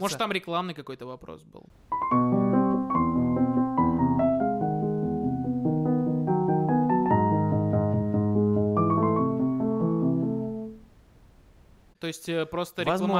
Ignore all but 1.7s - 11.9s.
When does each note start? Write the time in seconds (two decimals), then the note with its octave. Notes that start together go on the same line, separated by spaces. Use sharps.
1.92 B5
2.02 C6
2.11 B2 C#6
2.32 G3
2.53 C4
2.74 C4
2.90 C#6
2.94 E2 C6
3.16 B2
3.36 C4
3.57 C4
3.77 E2 B5
3.98 C3 A#5
4.19 C3 E5
4.40 G#3 F5
4.61 D#3 F#5
4.82 G#3
5.02 E2
5.23 C3
5.44 B3
5.65 D#3
5.85 B3
6.06 D#3
6.27 F#3 G5
6.48 D#3 G5
6.69 B3 G#5
6.89 F#3 A5
7.06 A5
7.10 G#2 A#5
7.31 D#3
7.52 G#2
7.73 G#2
7.93 G#2
8.14 G#2
8.35 G#3
8.56 G#2
8.76 E3 D6
8.90 C#6
8.97 A3
9.03 C6
9.16 C3 C#6
9.39 C3
9.60 A3
9.80 E3
10.02 C3
10.22 A3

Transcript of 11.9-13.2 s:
То есть э, просто Возможно.